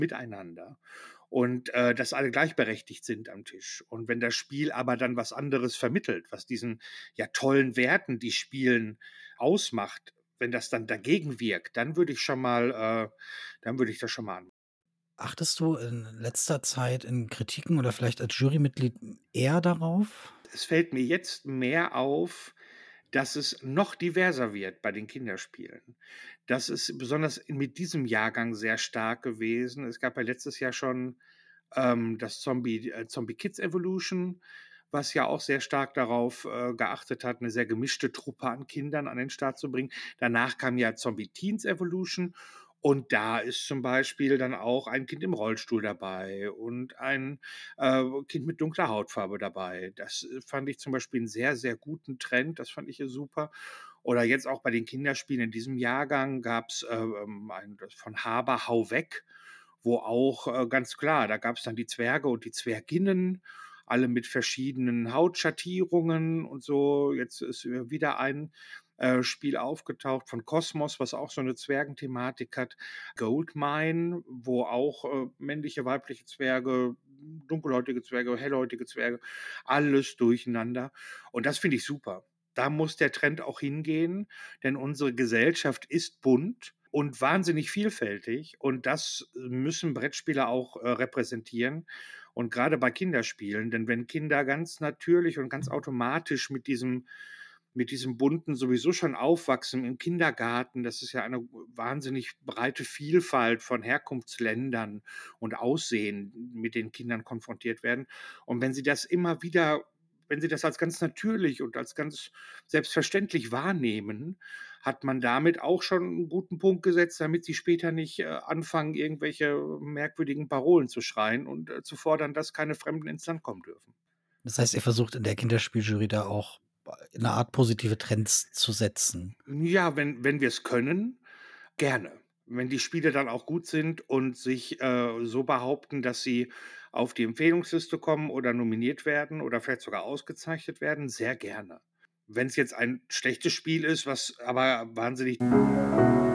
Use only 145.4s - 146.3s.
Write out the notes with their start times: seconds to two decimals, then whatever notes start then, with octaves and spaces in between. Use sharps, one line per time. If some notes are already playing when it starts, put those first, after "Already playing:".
Already playing: B2
145.51 C#2 G#4
145.75 C#4
145.92 E4
145.98 B2 F#4